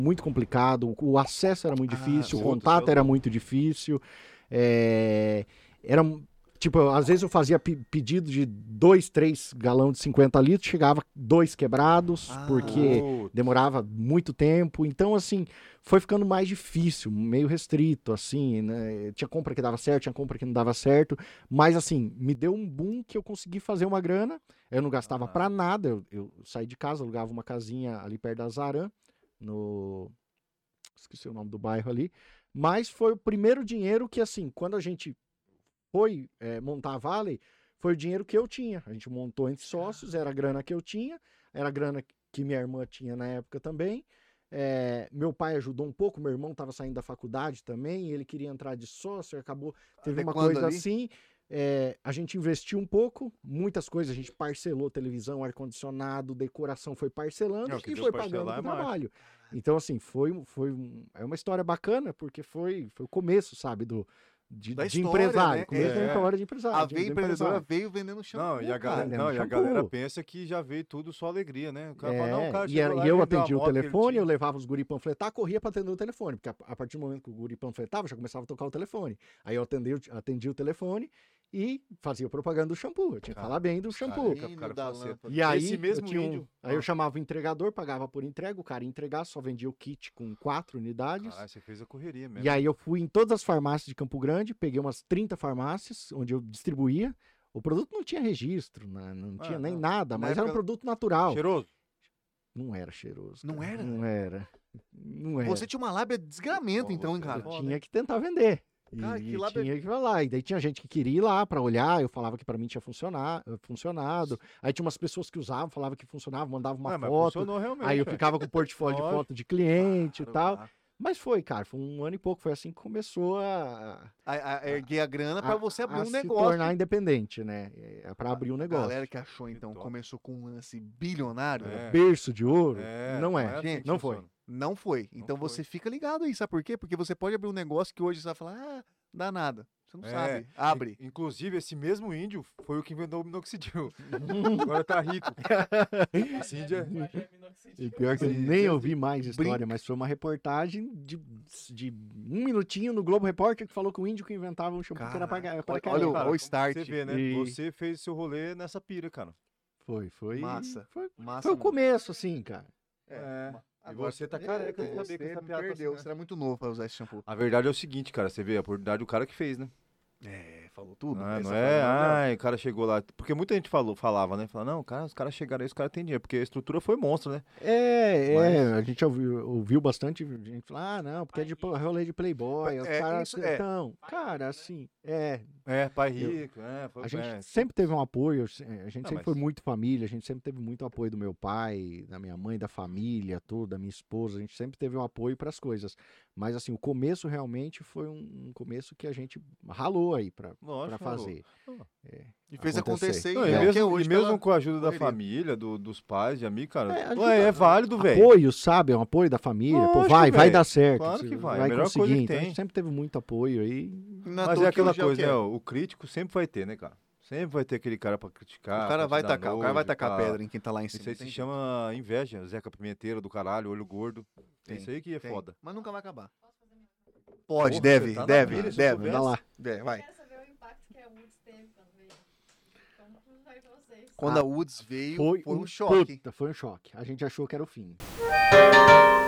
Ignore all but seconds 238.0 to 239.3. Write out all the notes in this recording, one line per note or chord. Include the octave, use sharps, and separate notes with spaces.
A#4
D#5 G5 G6
G3 C4 G#4
D5 D#5 A#5 C6
A#4 D5 E5